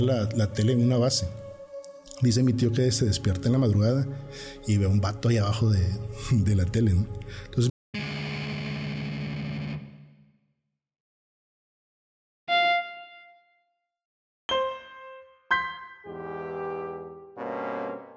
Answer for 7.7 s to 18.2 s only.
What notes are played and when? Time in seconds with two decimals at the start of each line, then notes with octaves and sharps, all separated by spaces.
7.94 D2 G#3
12.49 F5
14.49 C5 G7
15.51 C6 G6 B6
16.07 E2 G#2 E3 G4
17.38 G2 B2 A#3 C4 C#4